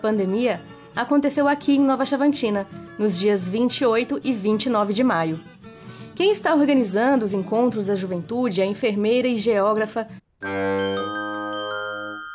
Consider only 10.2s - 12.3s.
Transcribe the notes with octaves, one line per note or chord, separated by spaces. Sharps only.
G2 G6
G6
G7
G#2 D#6
G6
D#6
G7
F6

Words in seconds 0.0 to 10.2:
pandemia aconteceu aqui em Nova Chavantina, nos dias 28 e 29 de maio. Quem está organizando os encontros da juventude é a enfermeira e geógrafa